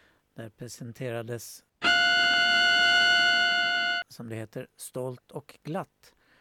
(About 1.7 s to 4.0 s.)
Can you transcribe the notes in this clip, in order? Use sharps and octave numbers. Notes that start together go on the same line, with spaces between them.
F5 F#6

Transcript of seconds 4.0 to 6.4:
som det heter, stolt och glatt